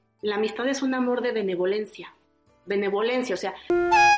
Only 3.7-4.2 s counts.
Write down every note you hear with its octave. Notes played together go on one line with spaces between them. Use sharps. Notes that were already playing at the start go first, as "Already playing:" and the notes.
Already playing: F4
A5
G#5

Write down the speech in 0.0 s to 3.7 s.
la amistad es un amor de benevolencia. Benevolencia, o sea,